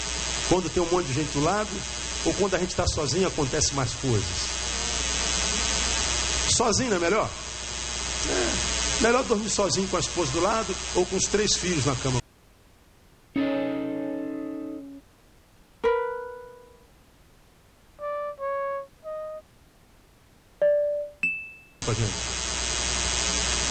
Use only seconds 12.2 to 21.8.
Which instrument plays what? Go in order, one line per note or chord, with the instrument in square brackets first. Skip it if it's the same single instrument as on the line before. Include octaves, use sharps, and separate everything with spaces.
[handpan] C#4 [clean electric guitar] D#4 A4 D#5
[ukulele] A#4 B4
[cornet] D5
C#5
D#5
[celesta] D5
E7